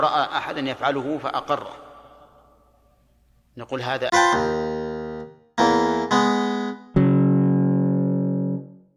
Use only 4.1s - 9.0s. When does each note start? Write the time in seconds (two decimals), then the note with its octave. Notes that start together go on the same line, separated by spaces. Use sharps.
4.12 F4 B4 C5 G5 A5
4.33 D#2
5.58 E2 E3 A#3
6.11 G#3 B3
6.96 C#3 F#3